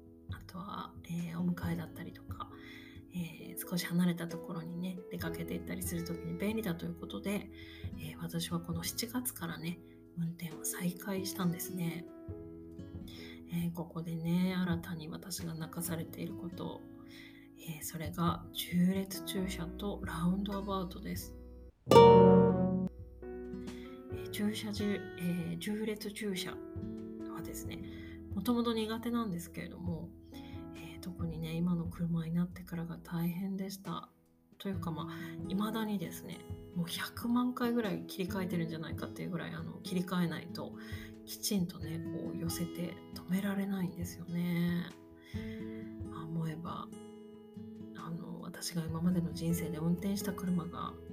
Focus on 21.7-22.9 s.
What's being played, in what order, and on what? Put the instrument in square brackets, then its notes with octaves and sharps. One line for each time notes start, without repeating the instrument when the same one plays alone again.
[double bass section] F1 F#3 [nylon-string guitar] A#4 D5